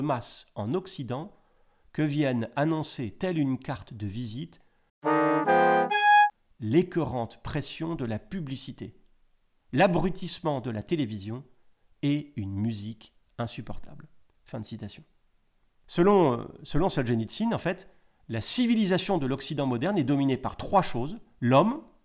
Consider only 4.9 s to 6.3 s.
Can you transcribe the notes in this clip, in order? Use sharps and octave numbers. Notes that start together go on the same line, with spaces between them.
D3 D#3 D4 D#4
F3 G#3 B3 G5
G#5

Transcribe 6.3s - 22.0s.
l'écœurante pression de la publicité, l'abrutissement de la télévision et une musique insupportable. Fin de citation. Selon, euh, selon Solzhenitsyn, en fait, la civilisation de l'Occident moderne est dominée par trois choses l'homme,